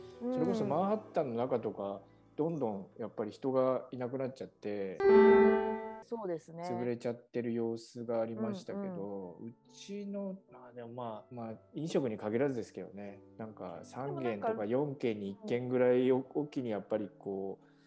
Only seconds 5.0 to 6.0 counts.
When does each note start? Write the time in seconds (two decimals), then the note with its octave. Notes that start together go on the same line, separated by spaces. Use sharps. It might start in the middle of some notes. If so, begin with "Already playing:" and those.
Already playing: G4
5.09 A3
5.27 A3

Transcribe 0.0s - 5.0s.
それこそマンハッタンの中とかどんどんやっぱり人がいなくなっちゃって。